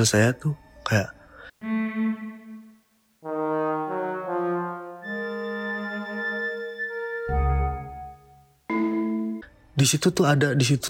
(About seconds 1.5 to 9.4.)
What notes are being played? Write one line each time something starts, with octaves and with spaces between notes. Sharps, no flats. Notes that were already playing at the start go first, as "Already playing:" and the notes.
A3
D#3
F#3
F3
G#3 A#4 A6
A#4
C#2 G#4 F#5
A3 E4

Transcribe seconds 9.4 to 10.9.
di situ tuh ada, di situ